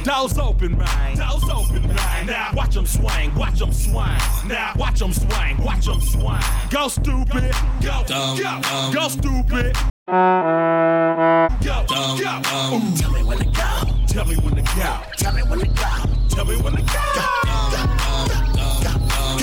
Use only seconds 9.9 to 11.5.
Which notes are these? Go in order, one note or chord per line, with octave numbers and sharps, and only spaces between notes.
F#3
E3
E3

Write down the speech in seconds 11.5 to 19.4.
Go. Go. Ooh. Tell me when to go. Tell me when to go. Tell me when to go. Tell me when to go.